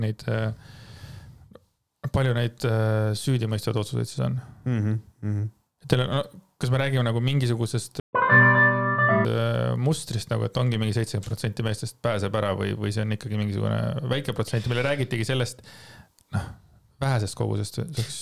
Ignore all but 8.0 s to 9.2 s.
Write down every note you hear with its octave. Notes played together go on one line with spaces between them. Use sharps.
B4
C5
B2 G3 D5
D5
D5
D5
A2 G3 E5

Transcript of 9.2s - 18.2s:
äh, mustrist nagu, et ongi mingi seitsekümmend protsenti meestest pääseb ära või, või see on ikkagi mingisugune väike protsent, meile räägitigi sellest, noh vähesest kogusest saaks